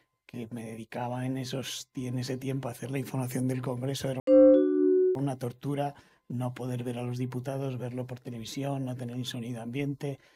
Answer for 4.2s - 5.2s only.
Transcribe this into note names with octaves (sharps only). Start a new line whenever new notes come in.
D4 C5
F#4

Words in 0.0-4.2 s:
que me dedicaba en, esos, en ese tiempo a hacer la información del Congreso, era